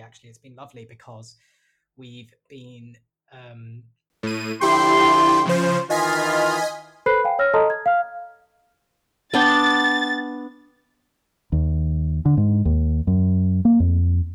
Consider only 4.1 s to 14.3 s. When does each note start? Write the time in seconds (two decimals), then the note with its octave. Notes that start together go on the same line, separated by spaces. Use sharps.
4.23 A2 D#7
4.61 D3 F3 E4 G4 G5 C6
5.45 C#3 F3 C5
5.90 D#3 E3 F4 D#5 G#5 B6
7.06 A4 B4 C5 B5 F#6 C7
7.24 F5 G5 G#5
7.39 C#5 E6 F6 A#6
7.54 A4 D#5 A5 A#5 C6 D#6
7.70 G#6
7.86 F5 F6
9.34 B3 D4 G5 A6
11.52 D#2
12.25 D3
12.37 G#2
12.65 D#2
13.07 F#2
13.65 A#3
13.80 F2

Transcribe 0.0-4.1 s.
actually it's been lovely because we've been um,